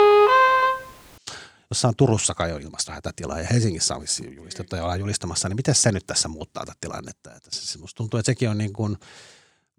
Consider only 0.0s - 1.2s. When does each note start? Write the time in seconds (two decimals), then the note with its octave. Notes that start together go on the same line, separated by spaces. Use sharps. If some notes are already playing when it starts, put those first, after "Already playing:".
Already playing: G#4
0.29 C5